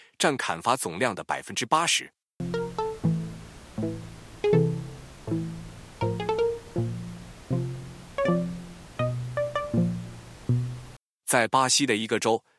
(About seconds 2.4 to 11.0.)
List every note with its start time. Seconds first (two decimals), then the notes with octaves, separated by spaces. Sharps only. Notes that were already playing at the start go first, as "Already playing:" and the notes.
Already playing: C3 F3
2.54 A#4
2.78 A4
3.04 A2 E3
3.78 A2 E3
4.44 G#4
4.53 C3 E3 A4
5.27 A2 E3
6.01 A2 F3 A#4
6.20 G#4
6.29 A4
6.39 A#4
6.76 A#2 F3
7.51 C3 F3
8.18 C#5
8.25 C3 F3 D5
8.99 B2 D#5
9.37 D5
9.55 D5
9.74 A#2 F3
10.49 B2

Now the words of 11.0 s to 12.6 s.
在巴西的一个州，